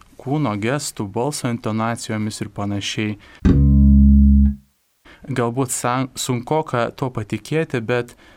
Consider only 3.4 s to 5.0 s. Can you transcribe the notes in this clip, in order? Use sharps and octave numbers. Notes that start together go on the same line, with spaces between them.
C#2 G#3